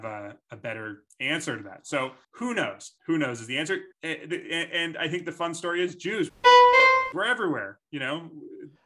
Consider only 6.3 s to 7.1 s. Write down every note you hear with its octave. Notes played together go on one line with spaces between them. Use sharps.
B4
C5